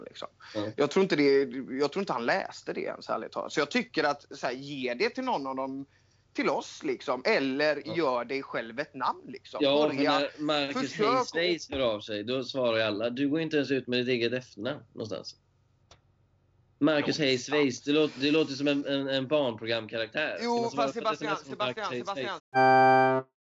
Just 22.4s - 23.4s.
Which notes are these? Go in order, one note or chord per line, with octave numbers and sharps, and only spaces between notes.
C3 G5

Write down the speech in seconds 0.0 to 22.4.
Liksom. Ja. Jag, tror inte det, jag tror inte han läste det ens ärligt talat. Så jag tycker att så här, ge det till någon av dem, till oss liksom. Eller Ja. gör dig själv ett namn liksom. Ja, Börja- när Marcus Hayes Face hör av sig, då svarar ju alla. Du går inte ens ut med ditt eget efternamn någonstans. Marcus Jo, Hayes. Face, det låter, det låter som en, en, en barnprogramkaraktär. Jo, fast Sebastian, Sebastian, Sebastian?